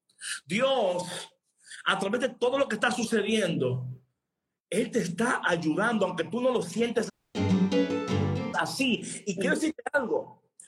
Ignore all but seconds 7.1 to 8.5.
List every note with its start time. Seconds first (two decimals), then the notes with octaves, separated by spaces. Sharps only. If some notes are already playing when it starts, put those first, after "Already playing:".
7.35 G2 C4 D4 G#4 A#4 D#5
7.49 F2 F#3 G3 C4
7.72 C#4 B4 E5
7.90 A4
8.08 G2 A#2 D3 D#3 F3 G3
8.35 A#3 C4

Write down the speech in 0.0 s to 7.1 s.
Dios, a través de todo lo que está sucediendo, él te está ayudando, aunque tú no lo sientes